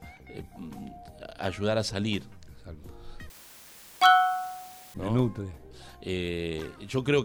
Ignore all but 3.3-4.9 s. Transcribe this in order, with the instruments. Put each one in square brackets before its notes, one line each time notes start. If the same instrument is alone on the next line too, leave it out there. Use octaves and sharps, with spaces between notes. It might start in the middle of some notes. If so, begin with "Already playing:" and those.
[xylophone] F#5 C#6 E6 F#6 G7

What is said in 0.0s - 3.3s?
eh, ayudar a salir.